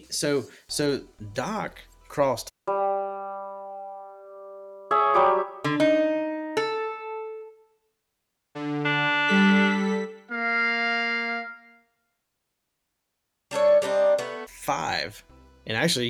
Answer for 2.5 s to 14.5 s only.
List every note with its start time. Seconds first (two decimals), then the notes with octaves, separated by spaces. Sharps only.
2.67 G3
4.91 G#4 C#5 E5
5.14 F#3 G3 G4 C#6
5.64 D3
5.80 D#4
6.57 A4
8.55 D3
8.85 D4
9.27 G3 A4 B6
10.31 A#3 F5
13.51 G3 D4 A4 C#5
13.82 G3 C4 D4 D#4
14.18 A3 B3